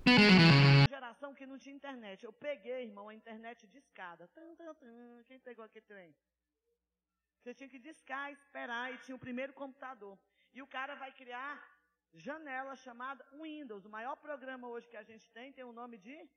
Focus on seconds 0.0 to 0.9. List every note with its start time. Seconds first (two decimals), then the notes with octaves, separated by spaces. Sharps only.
0.07 B3
0.18 G#3
0.29 F#3
0.39 E3
0.50 C#3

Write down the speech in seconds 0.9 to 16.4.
geração que não tinha internet. Eu peguei, irmão, a internet de escada. Quem pegou aquele trem? Você tinha que discar, esperar, e tinha o primeiro computador. E o cara vai criar janela chamada Windows. O maior programa hoje que a gente tem tem o nome de